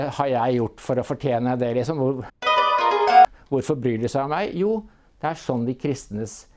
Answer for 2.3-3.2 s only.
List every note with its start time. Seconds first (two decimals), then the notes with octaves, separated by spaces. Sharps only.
2.42 B4 D#5
2.56 B4 D5
2.78 F4 A#4
2.91 G#4
3.07 A#3 F5 F#5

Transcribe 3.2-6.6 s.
Hvorfor bryr de seg om meg? Jo, det er sånn de kristnes